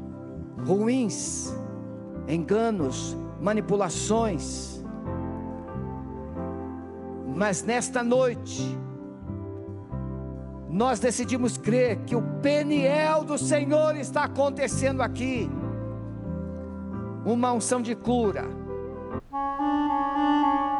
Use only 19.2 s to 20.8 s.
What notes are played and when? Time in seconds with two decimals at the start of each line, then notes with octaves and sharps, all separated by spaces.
19.33 C#4
19.60 D4
19.88 C#4
20.15 D4
20.43 C#4